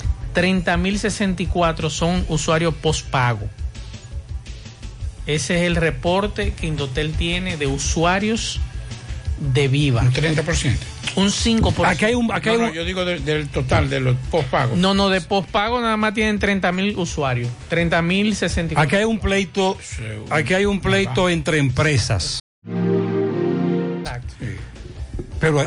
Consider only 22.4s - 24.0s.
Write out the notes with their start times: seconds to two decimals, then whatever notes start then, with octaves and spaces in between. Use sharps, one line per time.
22.62 A2 F3 A#3 D#4 G4
23.23 D3 F3 C4 F4 A#4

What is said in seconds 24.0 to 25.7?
Exacto. Pero